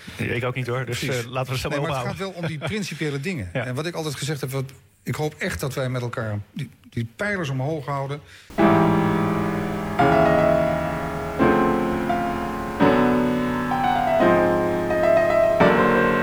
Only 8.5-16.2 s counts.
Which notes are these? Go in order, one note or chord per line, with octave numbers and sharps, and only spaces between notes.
A1 G#2 E3 G3 E5
D#2 C#3 E3 F5
E5
D#5
E5
D2 C#3 F3 A3 C4
F5
F#2 D3 F#3 B3 D4
G5
F#5
F5
E5
G#2 F3 G#3 C4 D#5
D#5
E5
D#5
E5
D#5
F#1 F#2 D3 F#3 A#3 D5
C5
C5